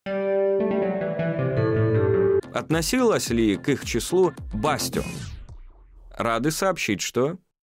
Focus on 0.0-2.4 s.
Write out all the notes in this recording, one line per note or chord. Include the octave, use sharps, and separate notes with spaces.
G3 D5
A3
G3
F#3
E3
E3
C3
A2 A4
A2
G2 G4
F#2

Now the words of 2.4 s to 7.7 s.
Относилась ли к их числу Бастион? Рады сообщить, что